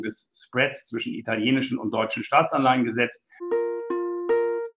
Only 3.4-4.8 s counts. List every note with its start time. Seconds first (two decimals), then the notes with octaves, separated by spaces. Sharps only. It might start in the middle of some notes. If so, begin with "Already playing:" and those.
Already playing: F4
3.51 A#4
3.90 F4
4.29 A#4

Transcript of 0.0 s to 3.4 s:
des Spreads zwischen italienischen und deutschen Staatsanleihen gesetzt.